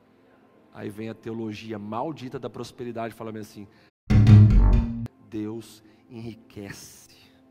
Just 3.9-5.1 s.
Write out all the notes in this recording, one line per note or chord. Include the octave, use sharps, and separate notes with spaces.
G#2 C#3
G#2 F4
F#1
A#2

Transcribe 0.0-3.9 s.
Aí vem a teologia maldita da prosperidade, falando assim: